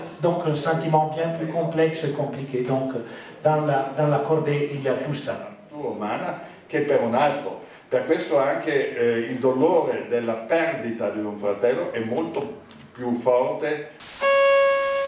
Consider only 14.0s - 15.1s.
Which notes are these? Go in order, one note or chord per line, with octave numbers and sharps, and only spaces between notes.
C#5